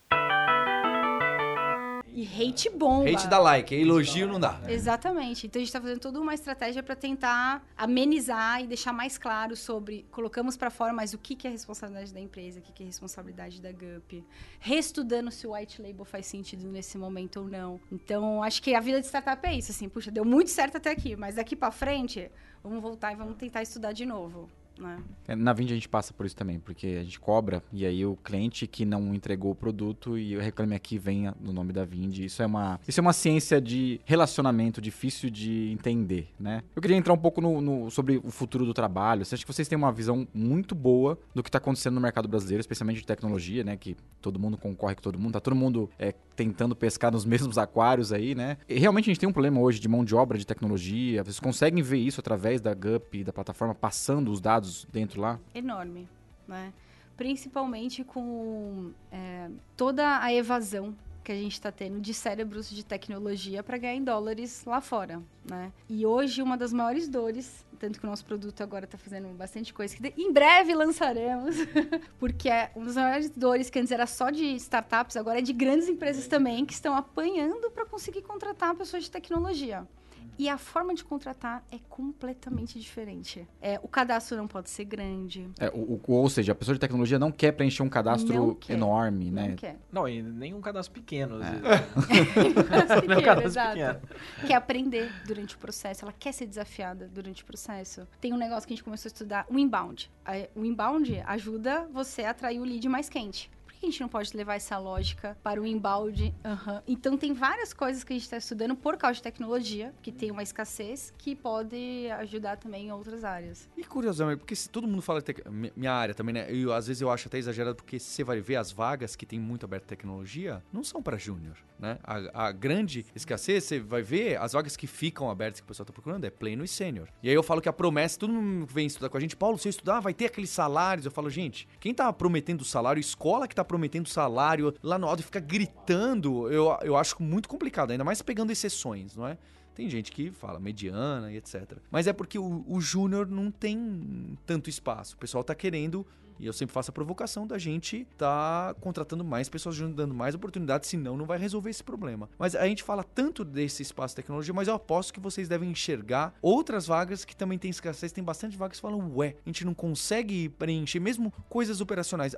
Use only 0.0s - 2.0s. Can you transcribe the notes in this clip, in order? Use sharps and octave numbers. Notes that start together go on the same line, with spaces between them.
D3 B4 E5
D5 G5
B3 B4 E5
G4 B4
B3 E4 A4
E5
A4 D5
D3 B4 E5
A4 D5
B3 B4 E5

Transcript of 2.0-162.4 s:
e hate bomba. hate dá like, elogio não dá. Exatamente. Então a gente está fazendo toda uma estratégia para tentar amenizar e deixar mais claro sobre colocamos para fora, mas o que, que é responsabilidade da empresa, o que, que é responsabilidade da Gup, reestudando se o white label faz sentido nesse momento ou não. Então acho que a vida de startup é isso, assim, puxa, deu muito certo até aqui, mas daqui para frente vamos voltar e vamos tentar estudar de novo. Né? É, Na Vind a gente passa por isso também, porque a gente cobra e aí o cliente que não entregou o produto e o reclame aqui venha no nome da Vind. Isso é uma, isso é uma ciência de relacionamento difícil de entender, né? Eu queria entrar um pouco no, no- sobre o futuro do trabalho. Você acha que vocês têm uma visão muito boa do que está acontecendo no mercado brasileiro, especialmente de tecnologia, né? Que todo mundo concorre com todo mundo, tá todo mundo é, tentando pescar nos mesmos aquários aí, né? E realmente a gente tem um problema hoje de mão de obra de tecnologia. Vocês conseguem ver isso através da Gup, da plataforma, passando os dados dentro lá? enorme, né? Principalmente com é, toda a evasão que a gente está tendo de cérebros de tecnologia para ganhar em dólares lá fora, né? E hoje uma das maiores dores, tanto que o nosso produto agora está fazendo bastante coisa que em breve lançaremos, porque é uma das maiores dores que antes era só de startups, agora é de grandes empresas também que estão apanhando para conseguir contratar pessoas de tecnologia. E a forma de contratar é completamente diferente. É, o cadastro não pode ser grande. É, o- o- ou seja, a pessoa de tecnologia não quer preencher um cadastro Não quer. enorme, Não né? quer. Não, e nem um cadastro pequeno. às É. vezes. Pequeno, Não é um cadastro exato. pequeno. quer aprender durante o processo, ela quer ser desafiada durante o processo. Tem um negócio que a gente começou a estudar, o inbound. O inbound ajuda você a atrair o lead mais quente. Que a gente não pode levar essa lógica para o inbound? Aham. Então tem várias coisas que a gente está estudando por causa de tecnologia, que tem uma escassez, que pode ajudar também em outras áreas. E curiosamente, porque se todo mundo fala de tec... mi- minha área também, né? Eu, às vezes eu acho até exagerado, porque você vai ver as vagas que tem muito aberta tecnologia, não são para júnior, né? A, a grande escassez, você vai ver, as vagas que ficam abertas que o pessoal tá procurando é pleno e sênior. E aí eu falo que a promessa, todo mundo vem estudar com a gente, Paulo, se eu estudar, vai ter aqueles salários. Eu falo, gente, quem tá prometendo salário, escola que tá prometendo salário lá no alto e fica gritando, eu, eu acho muito complicado, ainda mais pegando exceções, não é? Tem gente que fala mediana e etc. Mas é porque o, o júnior não tem tanto espaço. O pessoal tá querendo, e eu sempre faço a provocação da gente tá contratando mais pessoas dando mais oportunidades, senão não vai resolver esse problema. Mas a gente fala tanto desse espaço de tecnologia, mas eu aposto que vocês devem enxergar outras vagas que também tem escassez. Tem bastante vagas que falam, ué, a gente não consegue preencher, mesmo coisas operacionais.